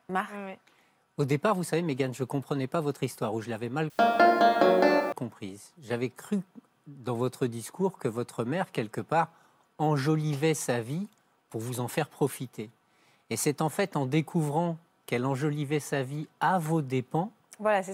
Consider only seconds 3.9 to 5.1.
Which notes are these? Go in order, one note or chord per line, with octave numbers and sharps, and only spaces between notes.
A#3
F4
A#3
F#3
D4